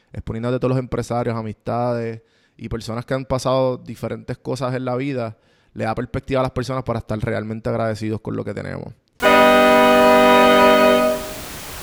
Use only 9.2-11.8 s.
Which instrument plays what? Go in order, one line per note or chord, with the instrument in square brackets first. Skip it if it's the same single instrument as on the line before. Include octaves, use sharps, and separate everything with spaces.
[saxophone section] G3 B3 D4 D#5